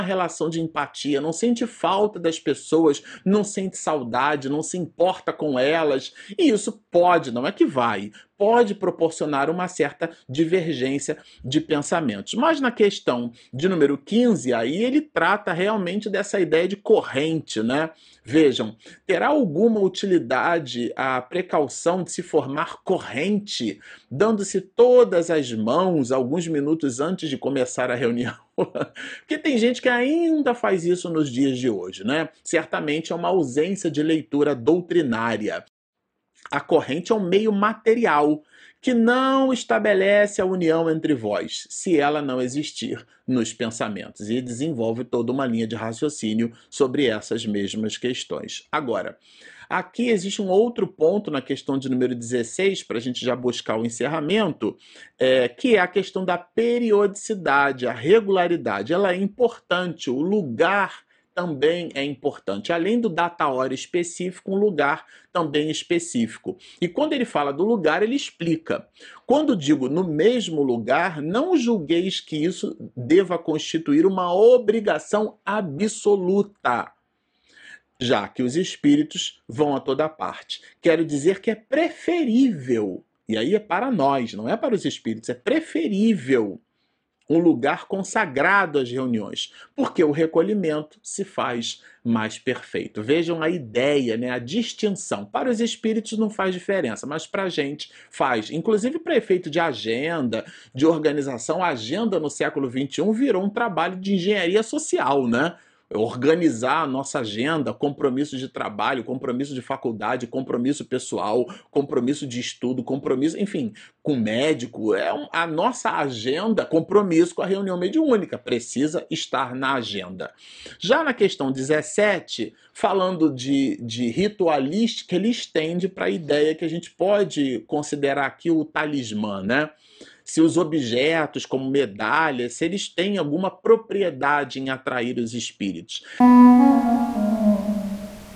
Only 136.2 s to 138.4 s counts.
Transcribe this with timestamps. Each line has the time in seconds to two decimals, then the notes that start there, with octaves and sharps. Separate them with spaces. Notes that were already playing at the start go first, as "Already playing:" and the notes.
Already playing: B3
136.58 C#4
136.72 A#3
136.86 A#3
137.15 G#3
137.30 A3
137.43 G#3
137.54 G3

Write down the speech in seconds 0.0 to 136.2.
relação de empatia, não sente falta das pessoas, não sente saudade, não se importa com elas. E isso pode, não é que vai, pode proporcionar uma certa divergência de pensamentos. Mas na questão de número 15, aí ele trata realmente dessa ideia de corrente, né? Vejam, terá alguma utilidade a precaução de se formar corrente, dando-se todas as mãos alguns minutos antes de começar a reunião? Porque tem gente que ainda faz isso nos dias de hoje, né? Certamente é uma ausência de leitura doutrinária. A corrente é um meio material que não estabelece a união entre vós, se ela não existir nos pensamentos, e desenvolve toda uma linha de raciocínio sobre essas mesmas questões. Agora, aqui existe um outro ponto na questão de número 16, para a gente já buscar o encerramento, é, que é a questão da periodicidade, a regularidade. Ela é importante, o lugar também é importante. Além do data-hora específico, um lugar também específico. E quando ele fala do lugar, ele explica. Quando digo no mesmo lugar, não julgueis que isso deva constituir uma obrigação absoluta já que os espíritos vão a toda parte. Quero dizer que é preferível, e aí é para nós, não é para os espíritos, é preferível um lugar consagrado às reuniões, porque o recolhimento se faz mais perfeito. Vejam a ideia, né, a distinção. Para os espíritos não faz diferença, mas para a gente faz. Inclusive, para efeito de agenda, de organização, a agenda no século XXI virou um trabalho de engenharia social, né? Organizar a nossa agenda, compromisso de trabalho, compromisso de faculdade, compromisso pessoal, compromisso de estudo, compromisso, enfim, com médico, é um, a nossa agenda, compromisso com a reunião mediúnica, precisa estar na agenda. Já na questão 17, falando de, de ritualística, ele estende para a ideia que a gente pode considerar aqui o talismã, né? Se os objetos, como medalhas, se eles têm alguma propriedade em atrair os espíritos.